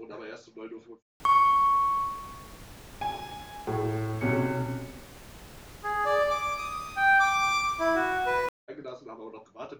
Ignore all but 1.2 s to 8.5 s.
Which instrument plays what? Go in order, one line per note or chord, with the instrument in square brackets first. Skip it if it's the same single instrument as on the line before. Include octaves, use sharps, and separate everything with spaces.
[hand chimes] C#6
[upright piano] G#5
A2
B1 C3 C#4 C#7
[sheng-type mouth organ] G#4
D5
D6
D#6
G5
D6
E4
F#4
B4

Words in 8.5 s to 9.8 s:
eingelassen, haben aber noch gewartet